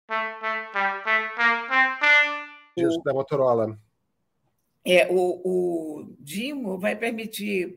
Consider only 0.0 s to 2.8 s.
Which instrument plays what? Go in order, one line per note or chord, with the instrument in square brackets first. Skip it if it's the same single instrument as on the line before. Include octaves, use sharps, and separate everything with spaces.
[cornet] A3
A3
G3
A3
A#3
C4
D4